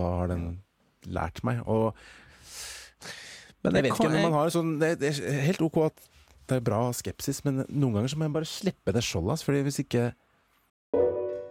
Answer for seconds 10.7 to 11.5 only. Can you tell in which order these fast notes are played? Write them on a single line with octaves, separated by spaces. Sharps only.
B4 F#4 D5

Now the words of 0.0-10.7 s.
Hva har den lært meg? Og Men jeg vet ikke, når man har sånn Det, det er helt ok at det er bra skepsis, men noen ganger så må jeg bare slippe det skjoldet. Fordi hvis ikke